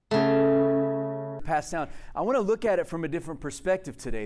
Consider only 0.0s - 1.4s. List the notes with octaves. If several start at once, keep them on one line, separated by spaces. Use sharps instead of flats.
C#3 A3